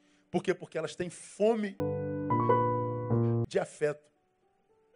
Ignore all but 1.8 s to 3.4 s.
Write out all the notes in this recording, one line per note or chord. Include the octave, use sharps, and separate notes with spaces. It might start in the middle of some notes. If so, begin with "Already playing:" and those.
Already playing: G2 D3 B4
A#2 B5
C#6
B4 B5
A#2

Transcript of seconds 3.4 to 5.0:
de afeto.